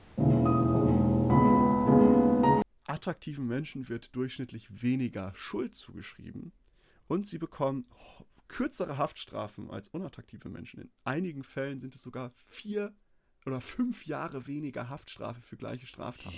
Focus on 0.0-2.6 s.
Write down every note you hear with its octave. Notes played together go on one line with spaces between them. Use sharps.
E1 D#2 C#3 E3
D#6
E1 D#2 D#3 G#3
C#2 C#3 G#3 B3 B5
D#2 C#3 G#3 B3
C#3 G#3 A#5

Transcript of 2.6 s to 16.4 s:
Attraktiven Menschen wird durchschnittlich weniger Schuld zugeschrieben und sie bekommen kürzere Haftstrafen als unattraktive Menschen. In einigen Fällen sind es sogar vier oder fünf Jahre weniger Haftstrafe für gleiche Straftaten.